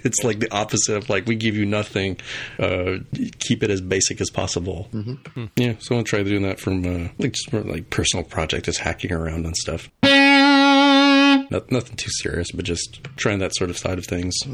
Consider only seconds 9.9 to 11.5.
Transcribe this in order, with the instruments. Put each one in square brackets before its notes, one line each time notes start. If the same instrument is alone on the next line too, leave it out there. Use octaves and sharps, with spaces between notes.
[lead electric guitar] C#4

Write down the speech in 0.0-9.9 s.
It's like the opposite of like, we give you nothing, uh, keep it as basic as possible. Mm-hmm. Yeah, so I'm try doing that from uh, like just more like personal project, is hacking around on stuff.